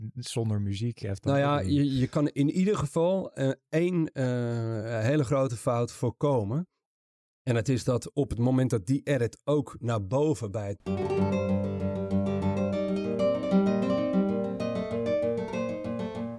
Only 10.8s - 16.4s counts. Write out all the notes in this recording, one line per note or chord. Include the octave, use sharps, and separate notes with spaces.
G2 G4
F#4
D3 A4
G4
G2 A4
G3 C5
G2
D3
G2
G3
G2
D3 G4
G2 A4
G3 C5
D#4 D5
G3
D#5
A#2
C4 D5
D#4
D5
G3
A#2 D#5
C4 C5
D5
D#4
G3
A#2
C4
A#2 D#5
A3
A#2
D#4 D5
A#2
A3
A#4
A#2 C5
D#4
A#2
A3
A#2